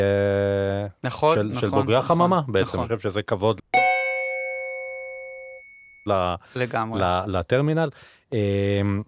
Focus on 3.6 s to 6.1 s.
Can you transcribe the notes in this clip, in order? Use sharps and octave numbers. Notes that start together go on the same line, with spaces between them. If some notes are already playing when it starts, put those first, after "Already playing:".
C5 F#5 C#7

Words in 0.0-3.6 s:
אה, נכון, של, נכון, של בוגרי נכון, החממה נכון, בעצם, אני חושב שזה כבוד